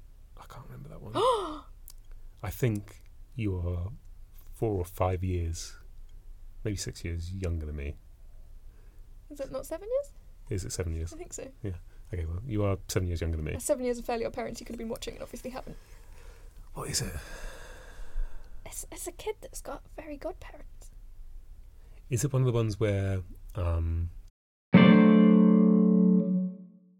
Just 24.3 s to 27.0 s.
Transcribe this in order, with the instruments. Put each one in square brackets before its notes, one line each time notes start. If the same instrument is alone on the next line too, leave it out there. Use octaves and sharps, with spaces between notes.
[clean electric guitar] F#3 A3 D4 C5 D5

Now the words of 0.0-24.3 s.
I can't remember that one. I think you are four or five years, maybe six years younger than me. Is it not seven years? Is it seven years? I think so. Yeah. Okay, well, you are seven years younger than me. Seven years of Fairly Odd Parents you could have been watching and obviously haven't. What is it? It's, it's a kid that's got very godparents. Is it one of the ones where um,